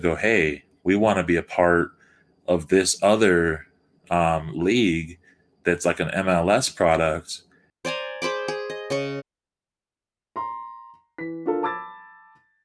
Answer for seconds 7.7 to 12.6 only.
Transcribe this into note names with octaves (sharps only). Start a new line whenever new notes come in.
C5 D5 G#5 A#5
G#4 C5 B5 D6
G#4
D#5
C#3 D#5 C#6
A#5 C6
E3 B6
D4 F4 A4 A#4
A5 B5 D6 E6 G#6 A6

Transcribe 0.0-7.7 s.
go, hey, we want to be a part of this other um, league that's like an MLS product.